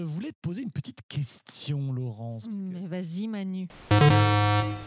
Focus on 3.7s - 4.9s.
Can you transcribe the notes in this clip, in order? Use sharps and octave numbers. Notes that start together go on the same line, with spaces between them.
G#2
D3
G#2